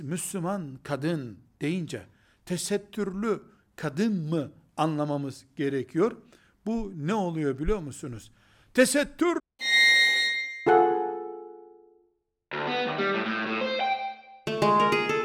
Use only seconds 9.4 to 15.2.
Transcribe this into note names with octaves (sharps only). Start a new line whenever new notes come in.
A#6 C7
F4 G#4 A4 F#5
D2
B3
D#2
G3
A2
A2
A2
C5
G5
A3
G#3
A#4
G#4
A4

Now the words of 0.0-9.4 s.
Müslüman kadın deyince tesettürlü kadın mı anlamamız gerekiyor? Bu ne oluyor biliyor musunuz? Tesettür